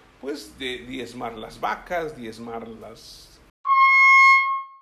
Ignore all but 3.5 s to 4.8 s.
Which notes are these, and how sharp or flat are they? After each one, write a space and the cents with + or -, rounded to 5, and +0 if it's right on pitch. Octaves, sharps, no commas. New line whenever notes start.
C#6 -45